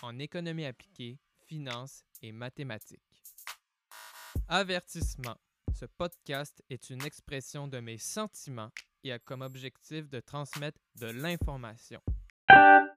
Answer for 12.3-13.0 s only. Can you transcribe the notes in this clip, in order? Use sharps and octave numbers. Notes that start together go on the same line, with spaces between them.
D4 G4 G5